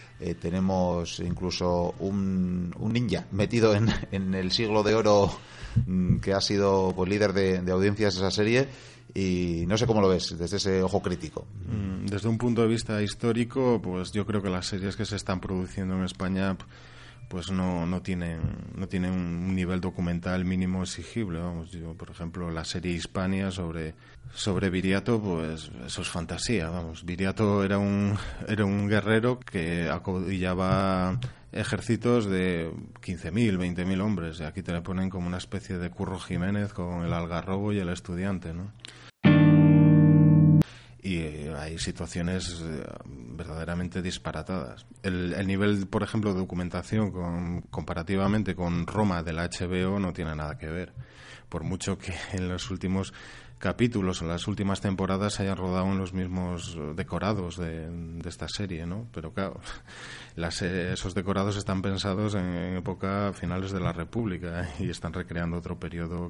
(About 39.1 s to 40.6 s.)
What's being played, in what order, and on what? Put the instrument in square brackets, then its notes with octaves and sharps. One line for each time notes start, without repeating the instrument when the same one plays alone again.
[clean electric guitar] G2 D#3 A#3 D4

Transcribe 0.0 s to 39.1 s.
Eh, tenemos incluso un, ninja metido en, en, el siglo de oro mm, que ha sido pues, líder de, de audiencias de esa serie y no sé cómo lo ves desde ese ojo crítico. Mm, desde un punto de vista histórico, pues yo creo que las series que se están produciendo en España pues no, no tienen no tienen un nivel documental mínimo exigible vamos yo por ejemplo la serie Hispania sobre sobre Viriato pues eso es fantasía vamos Viriato era un era un guerrero que acodillaba ejércitos de 15.000, 20.000 hombres y aquí te le ponen como una especie de Curro Jiménez con el algarrobo y el estudiante ¿no?